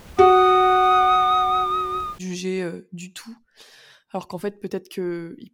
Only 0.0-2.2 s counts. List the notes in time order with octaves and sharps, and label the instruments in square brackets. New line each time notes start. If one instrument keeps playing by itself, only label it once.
[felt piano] F#4 [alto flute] F#5 [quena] D#6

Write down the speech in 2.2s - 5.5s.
juger euh, du tout. Alors qu'en fait, peut-être qu'il